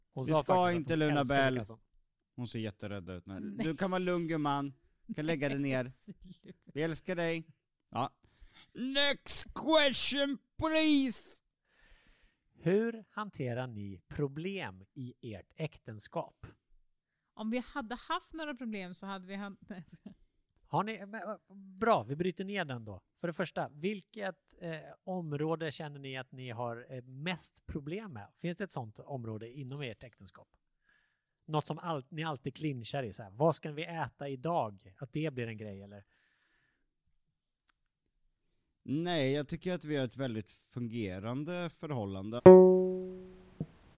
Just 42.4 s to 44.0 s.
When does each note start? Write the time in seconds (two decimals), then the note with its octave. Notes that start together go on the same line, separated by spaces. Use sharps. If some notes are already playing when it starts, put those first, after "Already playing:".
42.46 F#3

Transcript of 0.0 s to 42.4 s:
Hon Vi sa ska faktiskt att inte hon Luna älskar Bell. Picasson. Hon ser jätterädd ut nu. Du kan vara lugn gumman, du kan lägga dig ner. Sluta. Vi älskar dig. Ja. Next question please! Hur hanterar ni problem i ert äktenskap? Om vi hade haft några problem så hade vi haft... Har ni, bra, vi bryter ner den då. För det första, vilket eh, område känner ni att ni har eh, mest problem med? Finns det ett sånt område inom ert äktenskap? Något som all, ni alltid clinchar i, så här, vad ska vi äta idag? Att det blir en grej eller? Nej, jag tycker att vi har ett väldigt fungerande förhållande.